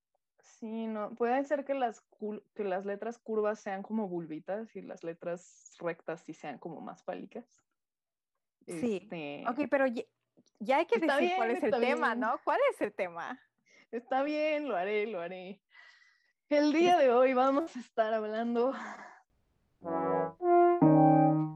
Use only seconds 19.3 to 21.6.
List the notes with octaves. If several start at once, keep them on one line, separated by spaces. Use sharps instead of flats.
F#2 E3
F4
D#3 C#4 D5 G5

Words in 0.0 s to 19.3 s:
Sí, no, puede ser que las, que las letras curvas sean como bulbitas y las letras rectas sí sean como más fálicas. Sí. Este... Ok, pero ya, hay que decir cuál es el tema, ¿no? ¿Cuál es el tema? Está bien, lo haré, lo haré. El día de hoy vamos a estar hablando,